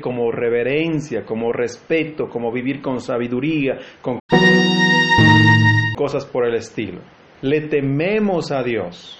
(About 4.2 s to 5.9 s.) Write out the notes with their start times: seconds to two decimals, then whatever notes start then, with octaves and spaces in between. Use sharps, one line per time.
4.32 E3 F#3 B3 A#5 A#6
5.18 A2 D#3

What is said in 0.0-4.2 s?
como reverencia, como respeto, como vivir con sabiduría, con